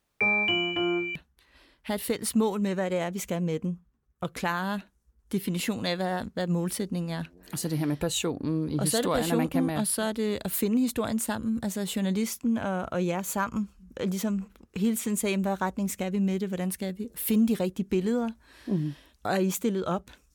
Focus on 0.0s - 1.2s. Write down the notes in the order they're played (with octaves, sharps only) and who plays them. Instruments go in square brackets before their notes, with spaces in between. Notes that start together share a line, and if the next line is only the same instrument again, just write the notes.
[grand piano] G#3 G#4 [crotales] D7
[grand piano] F3 F4 [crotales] F#7
[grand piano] F3 F4 [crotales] F#7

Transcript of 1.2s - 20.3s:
have et fælles mål med, hvad det er, vi skal med den, og klare definition af, hvad, hvad målsætningen er. Og så det her med passionen i og historien, så er det man kan med... og så er det at finde historien sammen, altså journalisten og, og jer sammen, ligesom hele tiden sagde, hvad retning skal vi med det, hvordan skal vi finde de rigtige billeder, mm. og er I stillet op